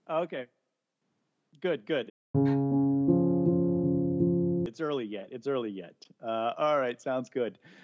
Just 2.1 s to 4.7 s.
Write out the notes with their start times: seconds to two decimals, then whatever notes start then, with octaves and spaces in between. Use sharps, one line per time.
2.34 C#3
2.71 C#4
3.08 F3
3.46 F3
3.83 C#3
4.20 F3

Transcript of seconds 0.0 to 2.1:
Okay, Good, good.